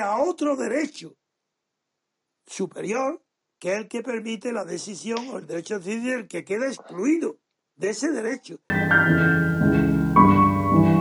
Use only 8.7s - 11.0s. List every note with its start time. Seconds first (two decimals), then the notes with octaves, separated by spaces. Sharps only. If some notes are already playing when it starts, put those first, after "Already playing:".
Already playing: G2 E3 G6 A6 B6
8.91 F6 G6
9.05 F2 C#3 E3
9.61 C#2 C#3 E3
10.16 G2 D3 B5 C#6
10.71 G2 E3